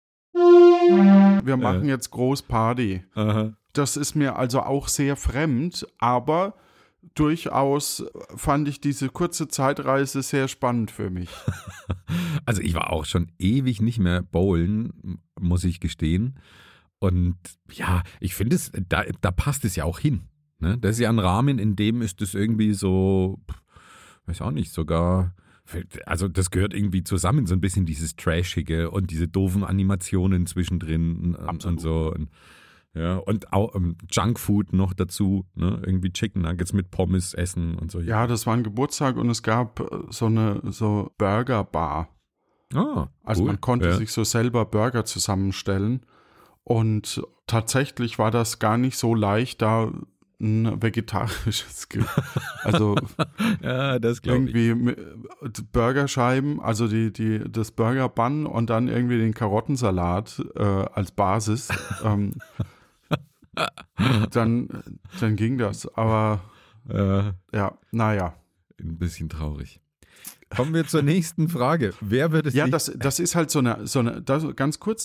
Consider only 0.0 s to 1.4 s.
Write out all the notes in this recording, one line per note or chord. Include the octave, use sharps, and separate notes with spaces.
F4
G3